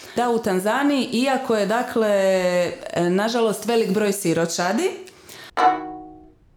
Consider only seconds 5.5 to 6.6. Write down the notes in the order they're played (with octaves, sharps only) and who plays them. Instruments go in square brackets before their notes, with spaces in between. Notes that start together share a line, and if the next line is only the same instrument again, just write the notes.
[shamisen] D#3 E4 F#4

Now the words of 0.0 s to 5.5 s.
Da, u Tanzaniji, iako je dakle, nažalost, velik broj siročadi,